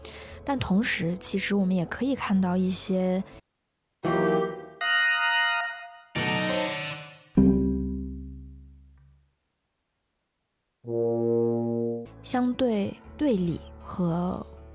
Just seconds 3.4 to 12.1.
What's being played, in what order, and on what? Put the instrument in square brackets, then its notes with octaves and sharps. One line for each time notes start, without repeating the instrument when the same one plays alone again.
[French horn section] D#2 A#3 F4 [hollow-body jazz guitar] E3 F#3 [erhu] G4
[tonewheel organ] F5 A#5 D#6 F#6
[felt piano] B2 F#3 A3 [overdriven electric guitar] D#4 [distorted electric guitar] D5 F#5
[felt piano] C5 C#5 A5
[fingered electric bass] C#2 C#3 G3 C4
[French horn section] A#2